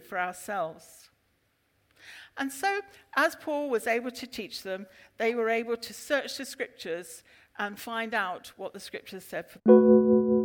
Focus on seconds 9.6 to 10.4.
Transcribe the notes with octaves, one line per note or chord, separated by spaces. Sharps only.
A3 F#4 B4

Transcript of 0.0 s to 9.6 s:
for ourselves. And so, as Paul was able to teach them, they were able to search the scriptures and find out what the scriptures said for